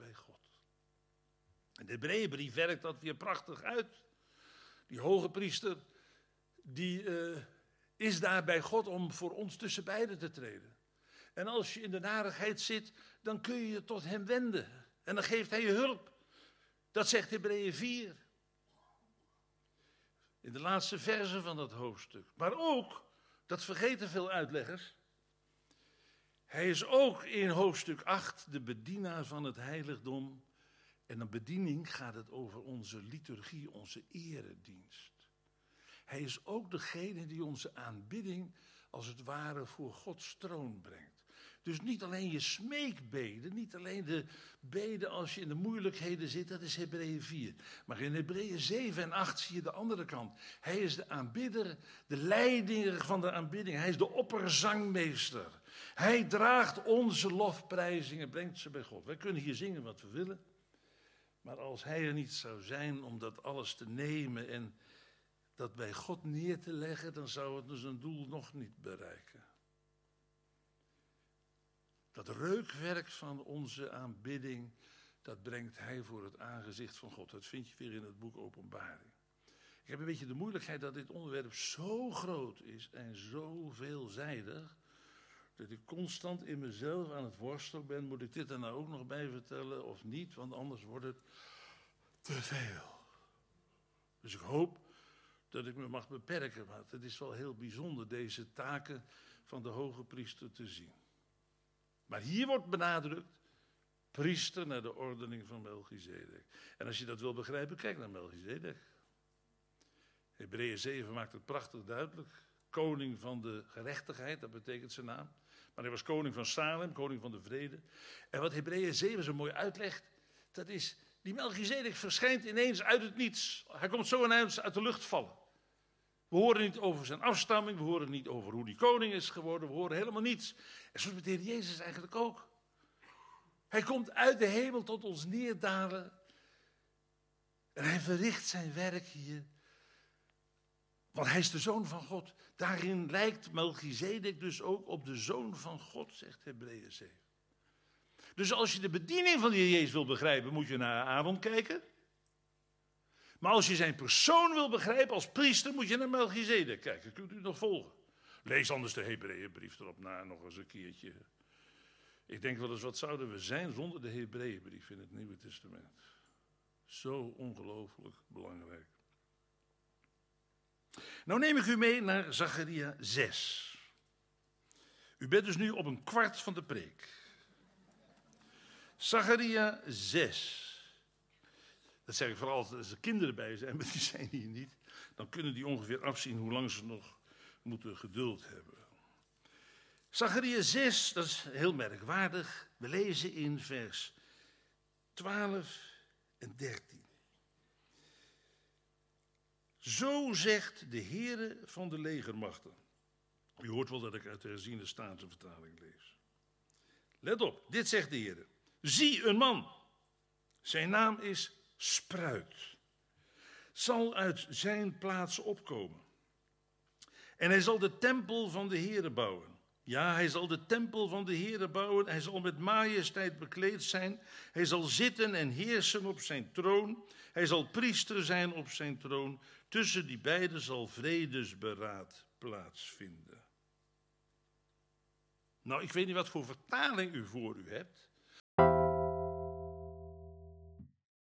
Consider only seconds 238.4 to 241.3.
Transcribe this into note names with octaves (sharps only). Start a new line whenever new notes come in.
E2 G4 C5 E5 F5 B5